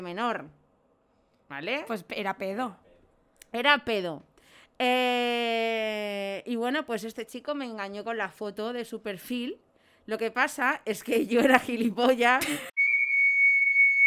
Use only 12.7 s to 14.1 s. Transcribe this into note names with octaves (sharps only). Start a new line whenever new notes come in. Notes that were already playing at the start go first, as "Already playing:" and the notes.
C#7
D7
C#7
C#7
C#7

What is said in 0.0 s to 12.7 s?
menor. ¿Vale? Pues era pedo. Era pedo. Eh, y bueno, pues este chico me engañó con la foto de su perfil. Lo que pasa es que yo era gilipollas